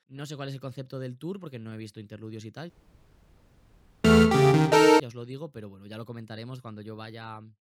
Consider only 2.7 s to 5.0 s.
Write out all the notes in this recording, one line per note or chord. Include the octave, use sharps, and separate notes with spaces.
E2 A3 F6
C#3 G4
D#3
D#4 A4 A#4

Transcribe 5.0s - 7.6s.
ya os lo digo, pero bueno, ya lo comentaremos cuando yo vaya